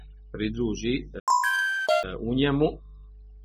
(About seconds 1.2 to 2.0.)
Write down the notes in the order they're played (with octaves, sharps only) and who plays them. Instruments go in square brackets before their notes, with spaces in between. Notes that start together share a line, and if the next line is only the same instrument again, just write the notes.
[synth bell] B5 C6
[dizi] G6 [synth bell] G#6
[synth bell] D#5 [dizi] F5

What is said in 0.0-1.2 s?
pridruži